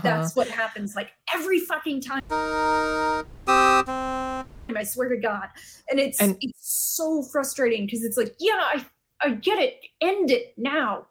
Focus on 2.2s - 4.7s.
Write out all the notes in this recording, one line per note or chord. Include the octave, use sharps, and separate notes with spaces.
D#4 A#4
C4 G4 D#6 E6
C4